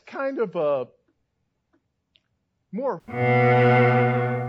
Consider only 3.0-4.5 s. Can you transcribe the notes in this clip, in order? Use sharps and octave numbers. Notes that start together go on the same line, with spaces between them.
B2 A#3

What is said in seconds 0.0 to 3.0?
kind of a more